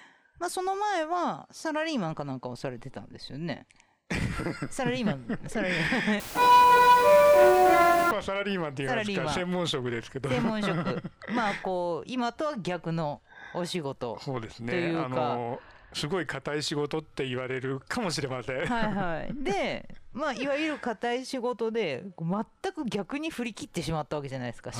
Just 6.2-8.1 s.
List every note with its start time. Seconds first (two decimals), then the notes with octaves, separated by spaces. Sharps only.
6.37 B4
6.70 B4
7.04 D5
7.36 F#4
7.68 F4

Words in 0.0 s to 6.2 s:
まあ、その前はサラリーマンかなんかをされてたんですよね。サラリーマンサラリーマン。